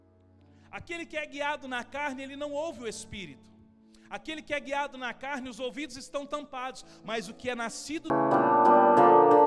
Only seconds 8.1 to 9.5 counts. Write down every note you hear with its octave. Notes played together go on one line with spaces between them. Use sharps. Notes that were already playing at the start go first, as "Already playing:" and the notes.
Already playing: C#3 E3 A3
A#2 G3 B3 D4
A#2 G3 B3 D4
D3 F3 A#3
D3